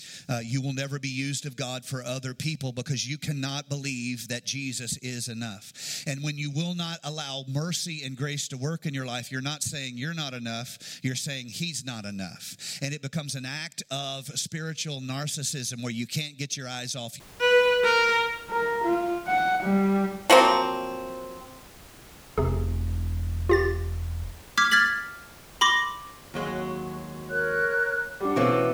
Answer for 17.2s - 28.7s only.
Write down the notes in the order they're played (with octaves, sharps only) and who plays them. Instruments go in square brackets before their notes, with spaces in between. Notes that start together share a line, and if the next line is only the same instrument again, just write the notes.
[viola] B4
A#4
[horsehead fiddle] A#4
F4
F#5
G3
[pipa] F3 F#3 A#3 C4
[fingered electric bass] E1 [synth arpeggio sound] C3 G#4
[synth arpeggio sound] F4 G4 A6
[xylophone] D6 F6 G#6 B6
F6 G#6 A6 B6 F#7
B5 C6 D6 A#6
[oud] D#2 F#3 G#3
[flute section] A#4 C#5 F#6
[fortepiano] G3 D4 [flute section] F#5 D6
[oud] B2 E3 A3 [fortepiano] C4 C#4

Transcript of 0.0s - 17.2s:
uh, you will never be used of God for other people because you cannot believe that Jesus is enough. And when you will not allow mercy and grace to work in your life, you're not saying you're not enough, you're saying He's not enough. And it becomes an act of spiritual narcissism where you can't get your eyes off